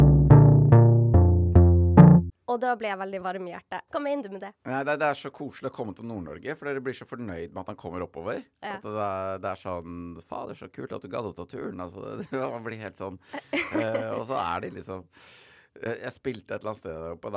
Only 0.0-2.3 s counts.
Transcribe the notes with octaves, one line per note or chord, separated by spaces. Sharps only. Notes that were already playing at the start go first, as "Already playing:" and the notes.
Already playing: C2 D3
A#2 D3
A#2
F2
F2
D3 F3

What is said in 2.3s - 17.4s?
Og da ble jeg veldig varm i hjertet. Hva mener du med det? Nei, det, det, er så koselig å komme til Nord-Norge, for dere blir så fornøyd med at han kommer oppover. Ja. At det er, det er sånn Fader, så kult at du gadd å ta turen. Altså, det, man blir helt sånn. uh, og så er de liksom uh, Jeg spilte et eller annet sted der oppe